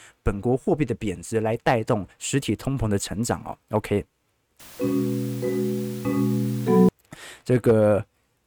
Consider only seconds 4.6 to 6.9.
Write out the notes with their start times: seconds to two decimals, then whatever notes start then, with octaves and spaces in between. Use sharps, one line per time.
4.80 B2 G#3 C#4 F#4 B4
5.42 B2 G#3 C#4 F#4 B4
6.05 B2 G#3 C#4 F#4 B4
6.67 F#3 B3 F#4 A4